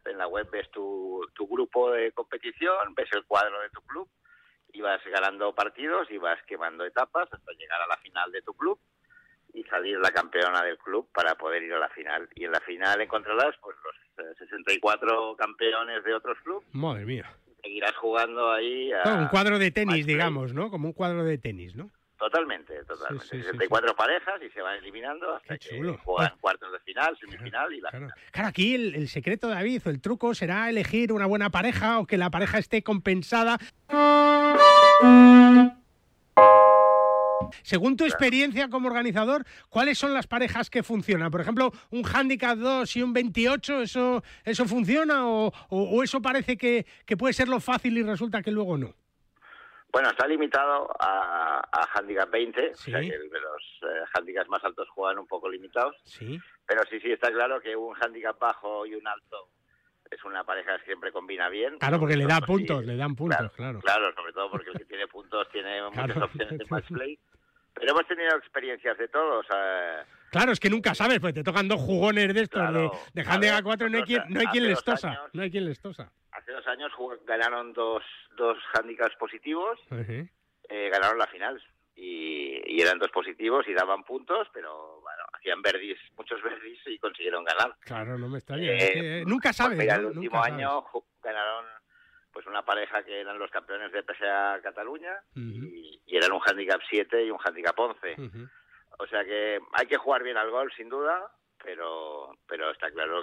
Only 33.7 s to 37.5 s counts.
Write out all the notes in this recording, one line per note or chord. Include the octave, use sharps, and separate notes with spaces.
D4
D5 B5
B3
C5 D#5 G#5 C6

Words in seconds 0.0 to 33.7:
En la web ves tu, tu grupo de competición, ves el cuadro de tu club y vas ganando partidos y vas quemando etapas hasta llegar a la final de tu club y salir la campeona del club para poder ir a la final. Y en la final encontrarás pues los 64 eh, campeones de otros clubes. Madre mía. Seguirás jugando ahí. un cuadro de tenis, digamos, ¿no? Como un cuadro de tenis, ¿no? Totalmente, totalmente. 64 parejas y se van eliminando hasta que juegan cuartos de final, semifinal y la claro. Claro, aquí el, el, secreto, David, o el truco será elegir una buena pareja o que la pareja esté compensada.